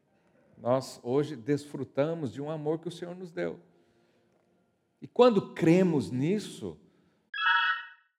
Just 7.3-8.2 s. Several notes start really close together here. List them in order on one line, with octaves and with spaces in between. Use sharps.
G#6 E6 F#6 A#5